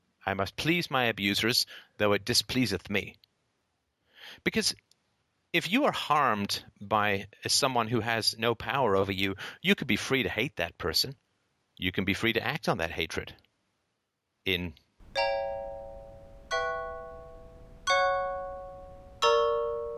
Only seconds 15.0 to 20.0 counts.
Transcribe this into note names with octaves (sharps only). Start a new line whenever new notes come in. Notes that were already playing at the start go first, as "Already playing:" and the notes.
C#5 E5 G5 A#5
B4 E5 G5 C#6 F#6
C#5 F#5 C#6 F#6
A#4 D5 A#5 C#6 E6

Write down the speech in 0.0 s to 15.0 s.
I must please my abusers, though it displeaseth me. Because if you are harmed by someone who has no power over you, you could be free to hate that person. You can be free to act on that hatred in,